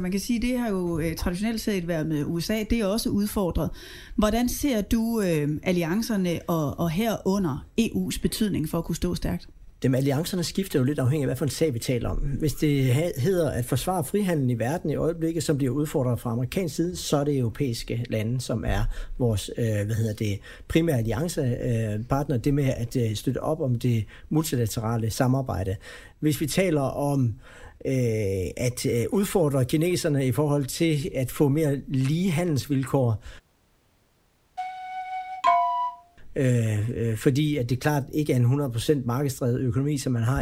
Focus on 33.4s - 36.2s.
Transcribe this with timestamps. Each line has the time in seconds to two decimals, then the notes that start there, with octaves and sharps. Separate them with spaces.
34.58 F#5
35.44 F5 B5 C6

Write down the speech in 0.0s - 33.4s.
Man kan sige, det har jo uh, traditionelt set været med USA, det er også udfordret. Hvordan ser du uh, alliancerne og, og herunder EU's betydning for at kunne stå stærkt? Dem alliancerne skifter jo lidt afhængig af, hvad for en sag vi taler om. Hvis det hedder at forsvare frihandlen i verden i øjeblikket, som bliver udfordret fra amerikansk side, så er det europæiske lande, som er vores øh, hvad hedder det, primære alliancepartner, øh, det med at øh, støtte op om det multilaterale samarbejde. Hvis vi taler om øh, at øh, udfordre kineserne i forhold til at få mere lige handelsvilkår,